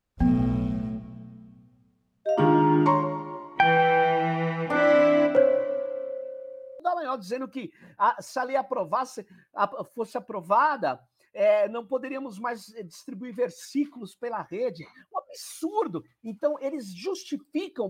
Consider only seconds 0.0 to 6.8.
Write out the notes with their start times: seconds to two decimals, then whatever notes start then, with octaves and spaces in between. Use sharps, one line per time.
0.20 B1 A2 F#3 B3
2.26 G4 D#5 F5
2.38 D#3 G#3 D4 F4 A#5
2.86 C#5 A#5 C6 C#6
3.60 E3 G5
4.70 C4 D4 E4
5.35 C5 C#5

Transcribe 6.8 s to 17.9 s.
Dallagnol, dizendo que a, se a lei aprovasse, a, fosse aprovada, é, não poderíamos mais distribuir versículos pela rede. Um absurdo. Então, eles justificam